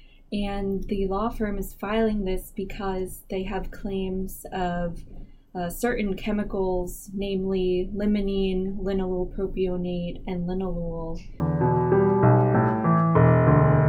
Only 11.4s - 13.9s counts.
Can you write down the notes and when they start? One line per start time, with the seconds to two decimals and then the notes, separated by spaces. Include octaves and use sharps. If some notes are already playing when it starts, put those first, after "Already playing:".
Already playing: E2 D3
11.61 B2
11.92 G3
12.23 B1
12.54 A2
12.84 E3
13.15 E1
13.47 D2